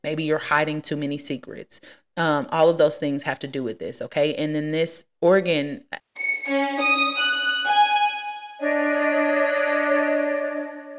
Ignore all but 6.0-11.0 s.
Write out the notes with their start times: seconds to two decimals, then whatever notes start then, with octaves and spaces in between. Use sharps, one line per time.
6.18 C#7
6.49 C#4
6.80 D#6
7.19 F#6
7.68 G#5
8.58 D4 C#5 D#5